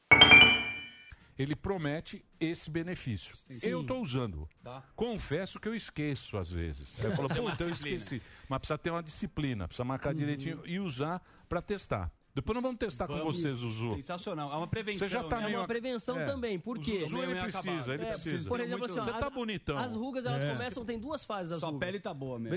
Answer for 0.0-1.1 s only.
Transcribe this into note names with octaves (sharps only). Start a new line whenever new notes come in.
C#7
G7
D7
F#7